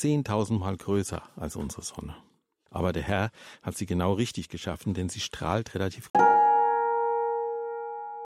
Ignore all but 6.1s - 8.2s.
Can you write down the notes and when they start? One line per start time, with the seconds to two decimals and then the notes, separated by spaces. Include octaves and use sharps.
6.15 A#4 G#5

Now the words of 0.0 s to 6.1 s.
zehntausendmal größer als unsere Sonne. Aber der Herr hat sie genau richtig geschaffen, denn sie strahlt relativ